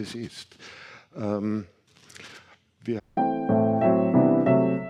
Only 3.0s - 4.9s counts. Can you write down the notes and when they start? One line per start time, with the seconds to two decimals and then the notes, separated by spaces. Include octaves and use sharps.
3.17 E3 A3 C4 G5
3.49 A2 E3 A3 C4
3.81 A2 F#3 C4 E5
4.14 C3 E3 G3 B3 D4
4.46 C3 F#3 A3 E5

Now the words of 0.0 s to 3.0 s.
es ist. Ähm, wir